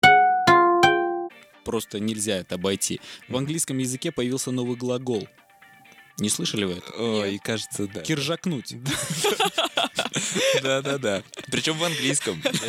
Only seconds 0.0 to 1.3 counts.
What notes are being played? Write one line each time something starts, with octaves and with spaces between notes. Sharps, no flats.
F#5
F4
G5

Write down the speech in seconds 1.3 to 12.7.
просто нельзя это обойти. В английском языке появился новый глагол. Не слышали вы это? Ой, кажется, да. Киржакнуть. Да-да-да. Причем в английском.